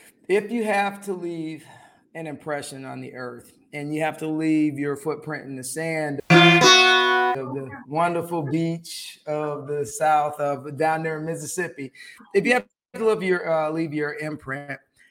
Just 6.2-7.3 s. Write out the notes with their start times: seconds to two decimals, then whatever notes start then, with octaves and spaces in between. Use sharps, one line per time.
6.30 E3 F4
6.61 B3 F#4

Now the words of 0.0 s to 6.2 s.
If you have to leave an impression on the earth, and you have to leave your footprint in the sand